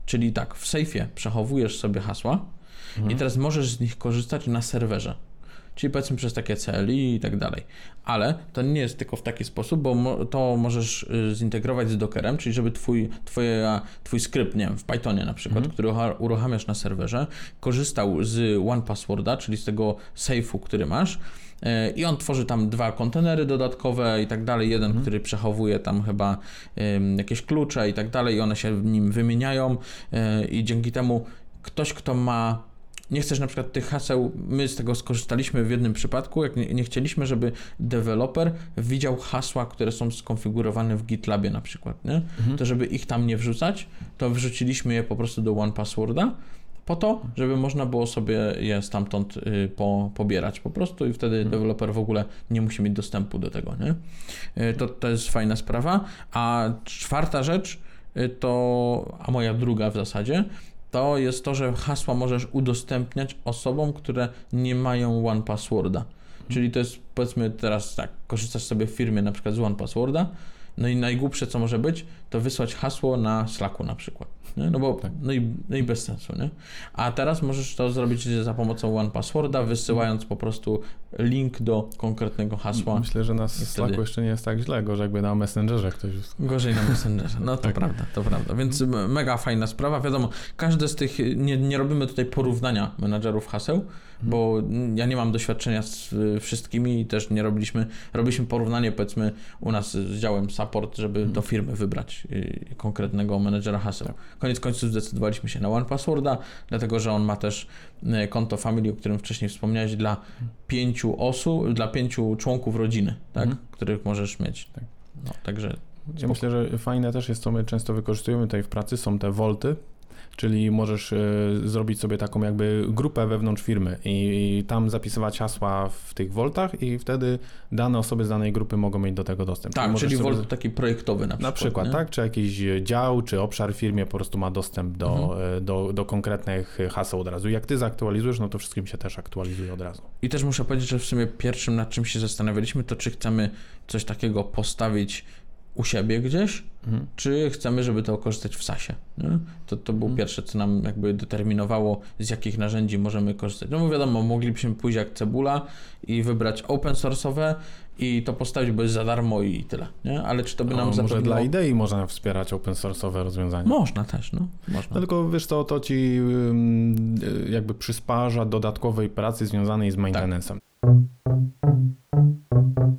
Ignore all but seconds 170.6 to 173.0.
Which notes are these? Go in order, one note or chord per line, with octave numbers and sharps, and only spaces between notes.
B2
C3
D3
C3
D3
B2
C3
C3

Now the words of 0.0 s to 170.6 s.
Czyli tak, w sejfie przechowujesz sobie hasła i teraz możesz z nich korzystać na serwerze. Czyli powiedzmy przez takie CLI i tak dalej. Ale to nie jest tylko w taki sposób, bo mo to możesz y, zintegrować z Dockerem, czyli żeby twój, twoja, twój skrypt, nie wiem, w Pythonie na przykład, mhm. który uruchamiasz na serwerze, korzystał z OnePassworda, czyli z tego safe'u, który masz, y, i on tworzy tam dwa kontenery dodatkowe i tak dalej. Jeden, mhm. który przechowuje tam chyba jakieś klucze i tak dalej, i one się w nim wymieniają, y, i dzięki temu ktoś, kto ma nie chcesz na przykład tych haseł, my z tego skorzystaliśmy w jednym przypadku, jak nie, nie, chcieliśmy, żeby deweloper widział hasła, które są skonfigurowane w GitLabie na przykład, nie? Mhm. to żeby ich tam nie wrzucać, to wrzuciliśmy je po prostu do One Passworda, po to, żeby można było sobie je stamtąd y, po, pobierać po prostu i wtedy mhm. deweloper w ogóle nie musi mieć dostępu do tego, nie? Y, to, to jest fajna sprawa. A czwarta rzecz y, to, a moja druga w zasadzie, to jest to, że hasła możesz udostępniać osobom, które nie mają One Passworda. Czyli to jest, powiedzmy teraz tak, korzystasz sobie w firmie na przykład z One Passworda, no i najgłupsze, co może być, to wysłać hasło na Slacku na przykład. Nie? No bo tak. no, i, no i bez sensu. Nie? A teraz możesz to zrobić za pomocą One Passworda, wysyłając po prostu link do konkretnego hasła. Myślę, że na Slacku wtedy... jeszcze nie jest tak źle, gorzej jakby na Messengerze ktoś... Gorzej na Messengerze, no to tak. prawda, to prawda. Więc mega fajna sprawa. Wiadomo, każde z tych, nie, nie robimy tutaj porównania menadżerów haseł, hmm. bo ja nie mam doświadczenia z wszystkimi i też nie robiliśmy, robiliśmy porównanie powiedzmy u nas z działem support, żeby hmm. do firmy wybrać y, konkretnego menedżera haseł. Koniec końców zdecydowaliśmy się na One Passworda, dlatego że on ma też e, konto Family, o którym wcześniej wspomniałeś, dla pięciu osób, dla pięciu członków rodziny, tak, mhm. których możesz mieć. Tak. No, także ja myślę, że fajne też jest, co my często wykorzystujemy tutaj w pracy, są te volty, czyli możesz e, zrobić sobie taką jakby grupę wewnątrz firmy i, tam zapisywać hasła w tych voltach i wtedy dane osoby z danej grupy mogą mieć do tego dostęp. Tak, czyli, czyli volt taki projektowy na przykład. Na przykład, tak, czy jakiś dział, czy obszar w firmie po prostu ma dostęp do, mhm. E, do, do konkretnych haseł od razu. Jak ty zaktualizujesz, no to wszystkim się też aktualizuje od razu. I też muszę powiedzieć, że w sumie pierwszym nad czym się zastanawialiśmy, to czy chcemy coś takiego postawić u siebie gdzieś, mhm. czy chcemy, żeby to korzystać w SASie. Nie? To, to było mhm. pierwsze, co nam jakby determinowało, z jakich narzędzi możemy korzystać. No bo wiadomo, moglibyśmy pójść jak cebula i wybrać open source'owe i to postawić, bo jest za darmo i tyle, nie? Ale czy to by nam no, zapewniło... Może dla idei można wspierać open source'owe rozwiązania. Można też, no. Można. No tylko wiesz co, to ci jakby przysparza dodatkowej pracy związanej z maintenance'em.